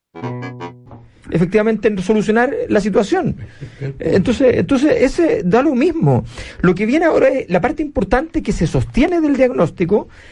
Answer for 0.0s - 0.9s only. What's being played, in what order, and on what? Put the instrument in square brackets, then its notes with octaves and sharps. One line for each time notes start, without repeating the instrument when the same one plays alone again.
[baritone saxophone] E2
[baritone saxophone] F2 [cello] B2
[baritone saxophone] F#2
F2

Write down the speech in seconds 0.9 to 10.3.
efectivamente en solucionar la situación. Entonces, entonces ese da lo mismo. Lo que viene ahora es la parte importante que se sostiene del diagnóstico